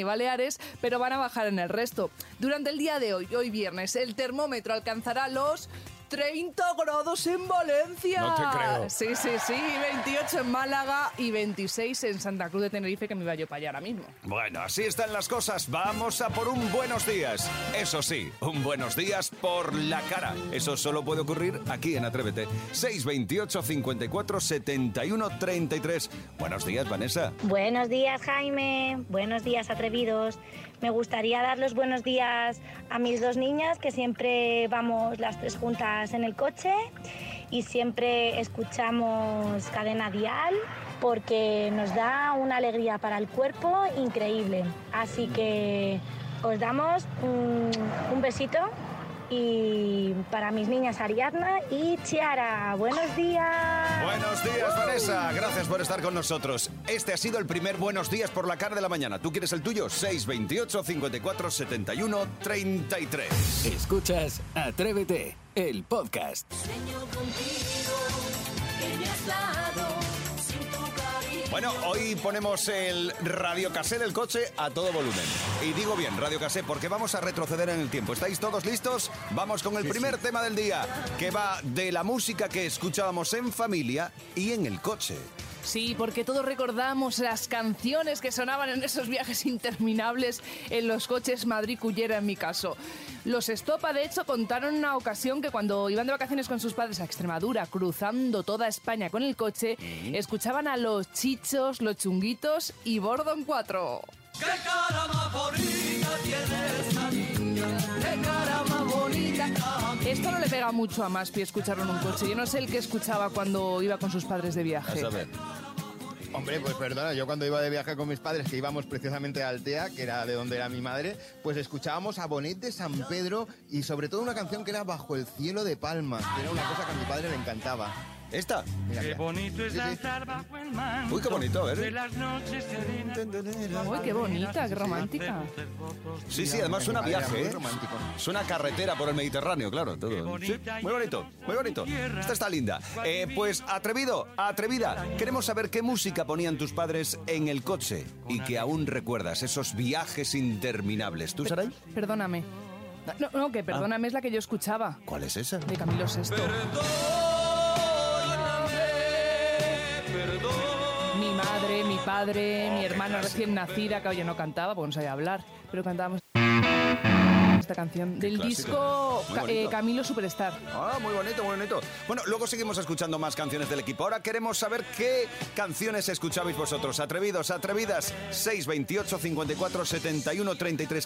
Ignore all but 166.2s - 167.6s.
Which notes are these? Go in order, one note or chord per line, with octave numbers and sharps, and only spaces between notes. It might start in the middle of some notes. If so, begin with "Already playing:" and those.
A#2
B3 E4
F#2 A2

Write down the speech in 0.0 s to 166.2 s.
y Baleares, pero van a bajar en el resto. Durante el día de hoy, hoy viernes, el termómetro alcanzará los 30 grados en Valencia. No te creo. Sí, sí, sí. 28 en Málaga y 26 en Santa Cruz de Tenerife, que me iba yo para allá ahora mismo. Bueno, así están las cosas. Vamos a por un buenos días. Eso sí, un buenos días por la cara. Eso solo puede ocurrir aquí en Atrévete. 628 54 71 33. Buenos días, Vanessa. Buenos días, Jaime. Buenos días, atrevidos. Me gustaría dar los buenos días a mis dos niñas, que siempre vamos las tres juntas en el coche y siempre escuchamos cadena dial porque nos da una alegría para el cuerpo increíble. Así que os damos un, un besito Y para mis niñas Ariadna y Chiara. Buenos días. Buenos días, Vanessa. Gracias por estar con nosotros. Este ha sido el primer Buenos Días por la cara de la mañana. ¿Tú quieres el tuyo? 628 54 71 33. Escuchas Atrévete, el podcast. Sueño contigo, que me has Bueno, hoy ponemos el radio casé del coche a todo volumen. Y digo bien, radio casé, porque vamos a retroceder en el tiempo. ¿Estáis todos listos? Vamos con el primer tema del día, que va de la música que escuchábamos en familia y en el coche. Sí, porque todos recordamos las canciones que sonaban en esos viajes interminables en los coches Madrid-Cullera, en mi caso. Los Estopa, de hecho, contaron una ocasión que cuando iban de vacaciones con sus padres a Extremadura, cruzando toda España con el coche, escuchaban a los Chichos, los Chunguitos y Bordon 4. Esto no le pega mucho a Maspi escucharlo en un coche. Yo no sé el que escuchaba cuando iba con sus padres de viaje. A saber. Hombre, pues perdona, yo cuando iba de viaje con mis padres, que íbamos precisamente a Altea, que era de donde era mi madre, pues escuchábamos a Bonet de San Pedro y sobre todo una canción que era Bajo el cielo de Palmas, que era una cosa que a mi padre le encantaba. ¿Esta? Mira, Qué mira. bonito es danzar bajo el manto Uy, qué bonito, a ver. de las noches serenas. Uy, qué bonita, qué romántica. Sí, sí, además suena viaje, ¿eh? Suena carretera por el Mediterráneo, claro. Todo. Sí, muy bonito, muy bonito. Esta está linda. Eh, pues atrevido, atrevida. Queremos saber qué música ponían tus padres en el coche y que aún recuerdas esos viajes interminables. ¿Tú, Saray? Perdóname. No, no, que perdóname es la que yo escuchaba, ¿Cuál es esa? de Camilo VI. Mi padre, mi hermana recién nacida, que oye, no cantaba, porque no sabía hablar, pero cantábamos